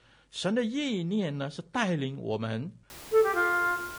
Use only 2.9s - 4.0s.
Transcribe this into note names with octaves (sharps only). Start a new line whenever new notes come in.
A4
G4
F4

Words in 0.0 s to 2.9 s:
神的意念呢，是带领我们，